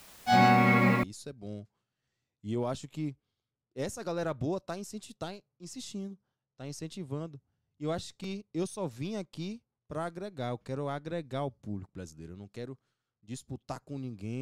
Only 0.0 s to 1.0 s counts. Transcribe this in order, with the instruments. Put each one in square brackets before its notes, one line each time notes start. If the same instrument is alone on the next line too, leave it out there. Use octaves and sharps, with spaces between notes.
[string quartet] B2 G3 A#3 C#4 F#5 G#5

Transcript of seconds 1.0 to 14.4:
Isso é bom. E eu acho que essa galera boa tá, incenti tá insistindo, tá incentivando. E eu acho que eu só vim aqui para agregar. Eu quero agregar o público brasileiro. Eu não quero disputar com ninguém.